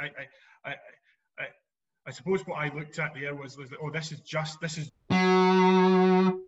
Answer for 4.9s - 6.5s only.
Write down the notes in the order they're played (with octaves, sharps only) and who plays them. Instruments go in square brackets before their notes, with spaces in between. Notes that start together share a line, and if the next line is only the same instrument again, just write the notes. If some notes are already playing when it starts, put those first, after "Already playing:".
[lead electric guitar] F#3 [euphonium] F#4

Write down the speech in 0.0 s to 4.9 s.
I, I, I, I, suppose what I looked at there was was oh, this is just this is